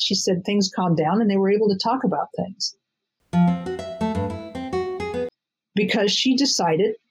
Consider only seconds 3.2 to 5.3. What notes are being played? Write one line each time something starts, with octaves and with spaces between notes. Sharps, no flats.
F3
C4
F#4
E5
A3
G2
E4
C4
F#4
G#4
B3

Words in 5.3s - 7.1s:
because she decided